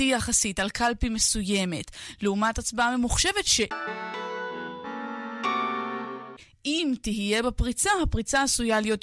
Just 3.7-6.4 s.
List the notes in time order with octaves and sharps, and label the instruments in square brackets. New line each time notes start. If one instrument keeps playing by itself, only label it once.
[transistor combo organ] E4 D5 F#5 [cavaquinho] A5
[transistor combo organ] F#3 [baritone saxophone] A3
[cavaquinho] B4
[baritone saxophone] E2
[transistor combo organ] A3 A#3 [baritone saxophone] C#4
[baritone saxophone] C3 [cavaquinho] F#4 C#6 D6